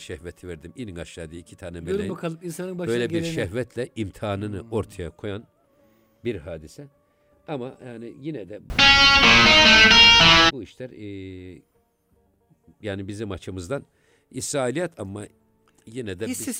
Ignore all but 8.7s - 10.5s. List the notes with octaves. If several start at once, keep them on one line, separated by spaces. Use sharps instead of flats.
C#4
A#2
D#4
A3
A#4
E3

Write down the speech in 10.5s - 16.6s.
bu işler e, yani bizim açımızdan İsrailiyat ama yine de hissesi